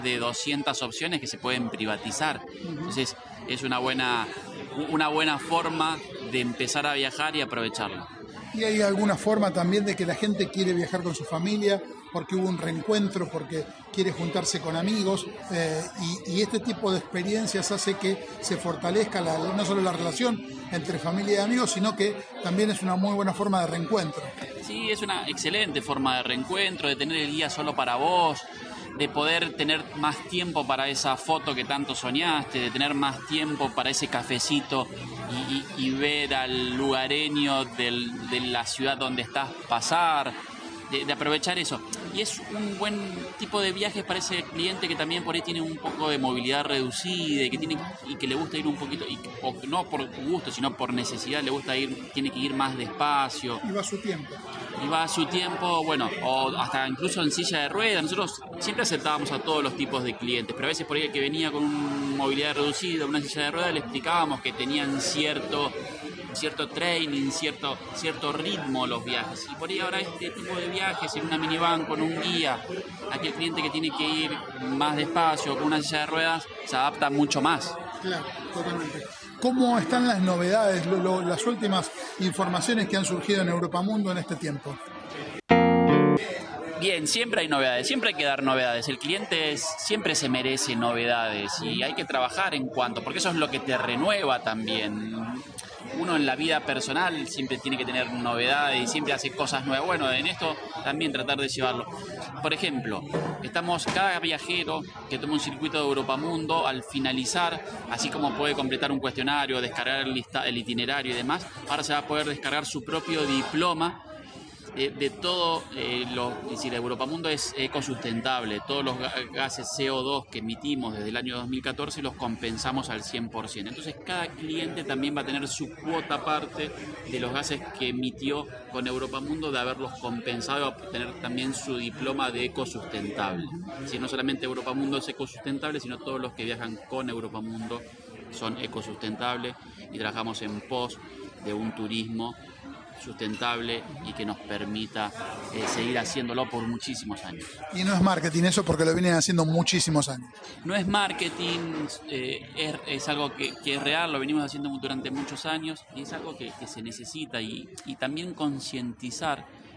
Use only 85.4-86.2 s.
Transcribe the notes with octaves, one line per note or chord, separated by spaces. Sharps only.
F2 A#3
D3 F#3